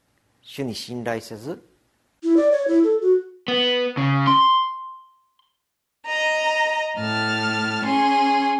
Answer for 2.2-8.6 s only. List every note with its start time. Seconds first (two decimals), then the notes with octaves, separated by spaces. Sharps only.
2.24 E4
2.37 D5
2.52 C#5
2.68 E4
2.84 A4
3.01 F#4
3.48 B3
3.97 C#3
4.27 C6
6.06 D#5 A#5
6.98 A2 A5 F6
7.85 C#4 G#4 C6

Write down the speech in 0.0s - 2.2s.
主に信頼せず